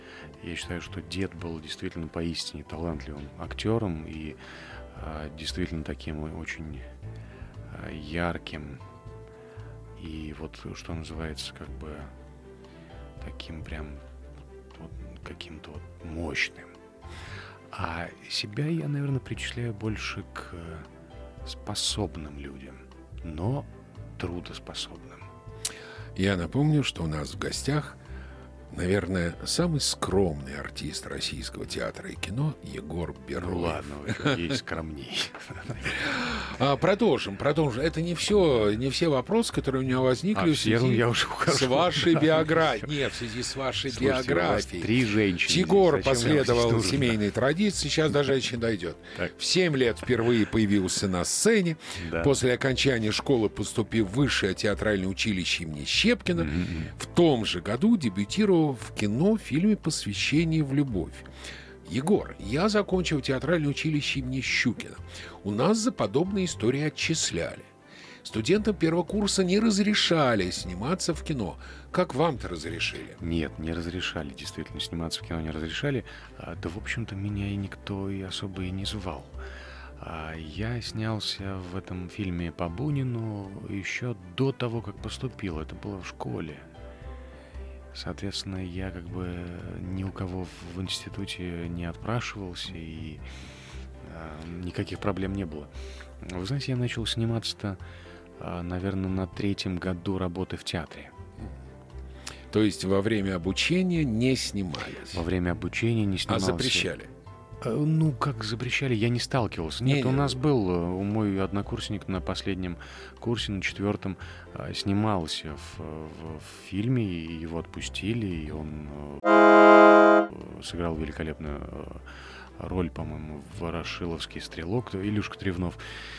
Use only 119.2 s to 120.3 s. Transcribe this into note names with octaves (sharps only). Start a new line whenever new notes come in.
G#3 E4 C5 D#5 F5